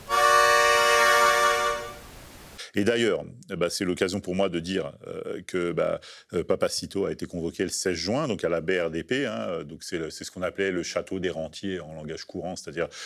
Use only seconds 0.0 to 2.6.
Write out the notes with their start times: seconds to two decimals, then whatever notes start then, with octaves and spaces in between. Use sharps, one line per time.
0.10 A#3 F#4 D5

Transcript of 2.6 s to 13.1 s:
Et d'ailleurs, bah, c'est l'occasion pour moi de dire euh, que bah, euh, Papacito a été convoqué le 16 juin, donc à la BRDP. Hein, donc c'est ce qu'on appelait le château des rentiers en langage courant, c'est-à-dire